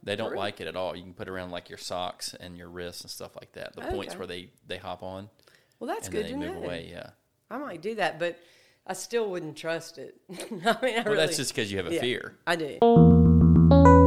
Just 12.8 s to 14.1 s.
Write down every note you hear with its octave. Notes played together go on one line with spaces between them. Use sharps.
A#3
E2
E2
E2
E2
E2
C#4
B4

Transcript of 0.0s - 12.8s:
they don't For real? like it at all. You can put it around like your socks and your wrists and stuff like that. The points where they they hop on Well, that's and good then to they move know. away. Yeah. I might do that, but I still wouldn't trust it. I mean, I Well, really, that's just because you have a yeah, fear. I do.